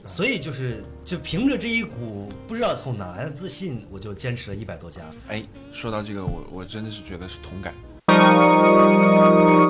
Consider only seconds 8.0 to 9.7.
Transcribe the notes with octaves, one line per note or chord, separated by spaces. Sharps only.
F3 G3 D#4 A#4 C#6 D#6